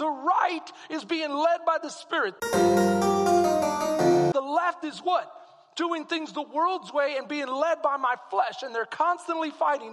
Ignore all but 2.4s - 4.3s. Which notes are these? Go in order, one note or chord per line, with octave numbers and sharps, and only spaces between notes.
A#4
G2 F3 C5
A#4
G4
F4
D#4
D4
D#4
F2 D3 F3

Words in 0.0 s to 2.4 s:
The right is being led by the Spirit.